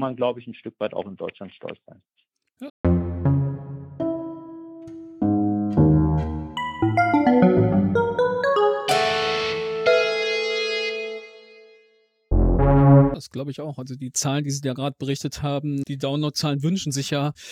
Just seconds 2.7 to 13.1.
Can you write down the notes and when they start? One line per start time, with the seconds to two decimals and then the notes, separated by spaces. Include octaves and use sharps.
2.85 F2
3.25 C#3
4.00 E4
5.22 G#2
5.77 D#2
6.57 B5
6.82 A2
6.97 F5
7.14 D4
7.27 B3
7.42 F#3
7.57 A1
7.72 G2
7.95 A#4
8.19 B4
8.44 C#5
8.56 G#4
8.89 E3 A3 D5 F#5
9.87 G#4 B4 E5 F6
12.31 F1
12.59 C#3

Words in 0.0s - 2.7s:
man, glaube ich, ein Stück weit auch in Deutschland stolz sein. Ja,